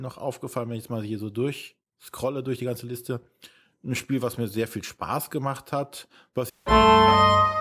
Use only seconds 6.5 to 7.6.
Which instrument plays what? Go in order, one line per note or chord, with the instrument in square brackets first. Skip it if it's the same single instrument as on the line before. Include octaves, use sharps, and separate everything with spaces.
[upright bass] C#2 G2 [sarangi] A3 [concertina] C6
[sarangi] D#5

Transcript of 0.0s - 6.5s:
noch aufgefallen, wenn ich jetzt mal hier so durch scrolle durch die ganze Liste, ein Spiel, was mir sehr viel Spaß gemacht hat, was